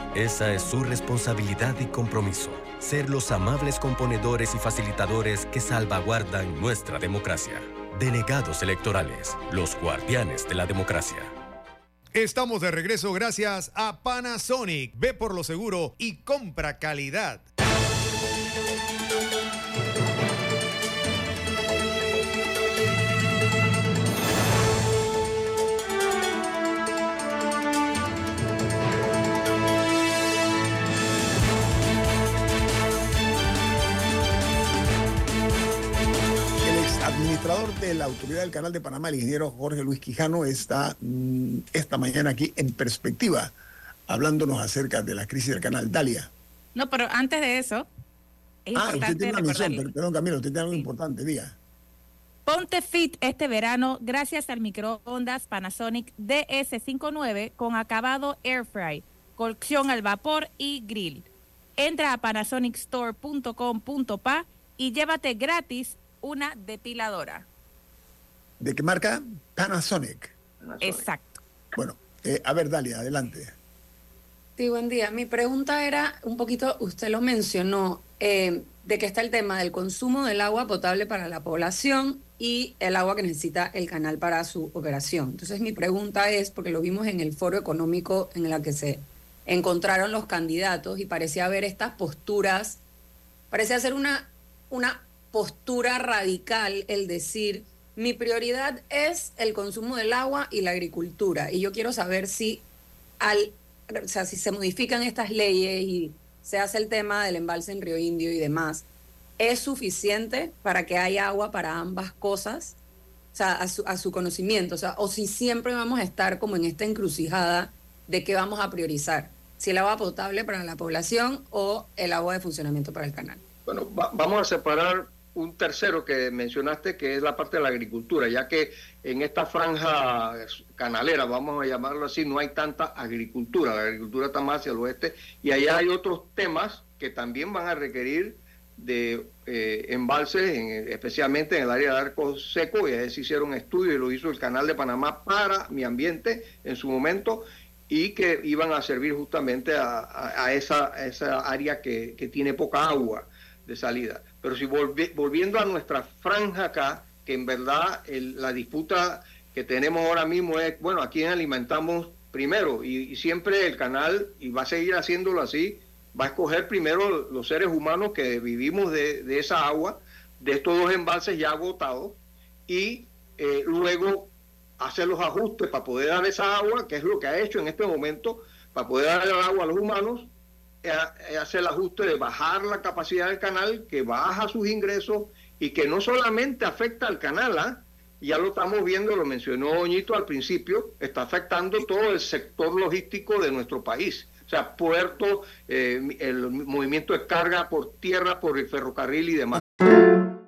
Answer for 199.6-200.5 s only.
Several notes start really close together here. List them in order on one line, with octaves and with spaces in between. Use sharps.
F#3 A3 F4